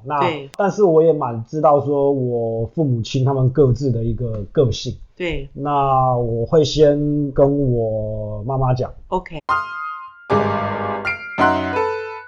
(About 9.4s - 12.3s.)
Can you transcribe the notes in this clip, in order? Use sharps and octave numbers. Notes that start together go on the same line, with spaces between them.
C6 D#6 F6
G#1 G2 G#3 G#4 D6
F6 C7 D7
F#2 D#4 E5 F#5 C6 F#6
A4 B4